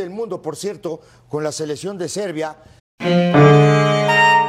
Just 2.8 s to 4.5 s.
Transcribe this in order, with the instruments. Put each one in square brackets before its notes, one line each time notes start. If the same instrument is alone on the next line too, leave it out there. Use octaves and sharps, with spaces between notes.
[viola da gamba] F3
[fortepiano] D3 [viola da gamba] G#3 D#5
[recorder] A#5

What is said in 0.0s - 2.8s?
del mundo, por cierto, con la selección de Serbia?